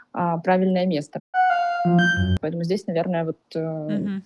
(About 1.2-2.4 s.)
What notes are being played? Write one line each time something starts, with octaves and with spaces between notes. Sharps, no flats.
F#5
F5
F3
G6
F#2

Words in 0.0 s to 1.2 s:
правильное место.